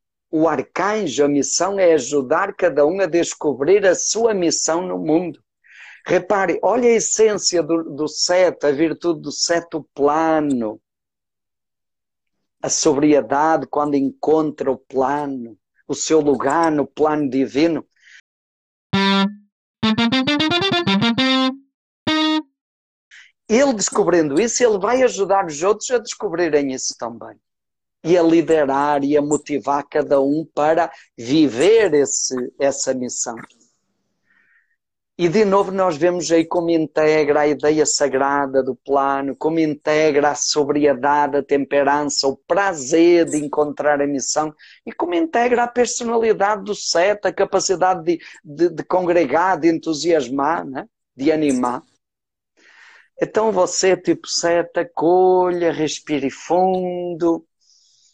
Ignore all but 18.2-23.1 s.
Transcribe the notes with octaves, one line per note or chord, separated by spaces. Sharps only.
G3
A3
A#3
C4
D4
D#4
F4
G4
F4
G3
A#3
C4
D#4